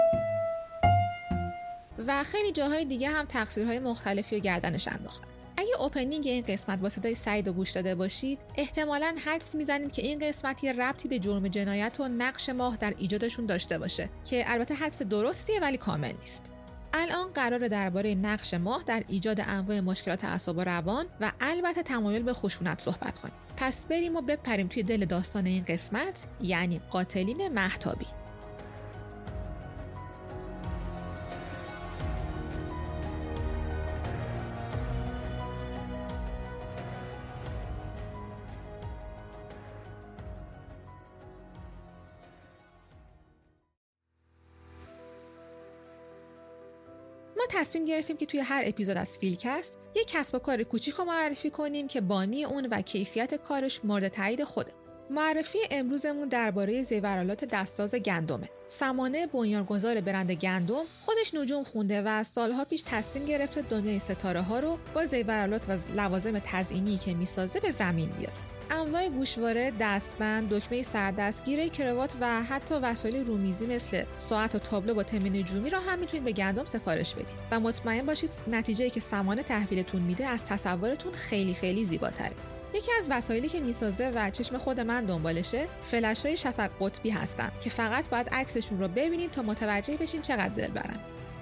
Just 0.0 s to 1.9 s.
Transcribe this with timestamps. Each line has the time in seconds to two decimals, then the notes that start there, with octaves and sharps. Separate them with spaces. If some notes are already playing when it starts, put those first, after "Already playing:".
Already playing: E5
0.13 G#2
0.83 G2 F5
1.31 F2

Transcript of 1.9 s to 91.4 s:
و خیلی جاهای دیگه هم تقصیرهای مختلفی رو گردنش انداختن. اگه opening این قسمت با صدای سعید رو گوش داده باشید احتمالا حدس می‌زنید که این قسمت یه ربطی به جرم و جنایت و نقش ماه در ایجادشون داشته باشه که البته حدس درستیه ولی کامل نیست. الان قراره درباره نقش ماه در ایجاد انواع مشکلات اعصاب و روان و البته تمایل به خشونت صحبت کنیم. پس بریم و بپریم توی دل داستان این قسمت یعنی قاتلین مهتابی تصمیم گرفتیم که توی هر اپیزود از فیلکست یک کسب و کار کوچیک رو معرفی کنیم که بانی اون و کیفیت کارش مورد تایید خوده. معرفی امروزمون درباره زیورالات دستاز گندمه. سمانه بنیانگذار برند گندم خودش نجوم خونده و سالها پیش تصمیم گرفته دنیای ستاره ها رو با زیورالات و لوازم تزئینی که می‌سازه به زمین بیاره. انواع گوشواره، دستبند، دکمه سردست، گیره کروات و حتی وسایل رومیزی مثل ساعت و تابلو با تم نجومی را هم می‌تونید به گندم سفارش بدید و مطمئن باشید نتیجه که سامان تحویلتون میده از تصورتون خیلی خیلی زیباتره. یکی از وسایلی که می‌سازه و چشم خود من دنبالشه فلش های شفق قطبی هستن که فقط باید عکسشون رو ببینید تا متوجه بشین چقدر دل برن.